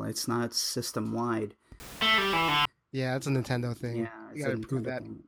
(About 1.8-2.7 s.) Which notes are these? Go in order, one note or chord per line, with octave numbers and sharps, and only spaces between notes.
A3
G3
E3
D3